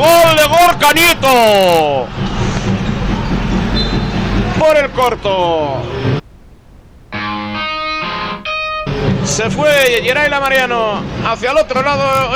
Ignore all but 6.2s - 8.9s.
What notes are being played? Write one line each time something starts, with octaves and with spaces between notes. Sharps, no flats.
G#2
D#4
F3 G#3
D#5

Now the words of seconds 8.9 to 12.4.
Se fue Yeraila Mariano hacia el otro lado.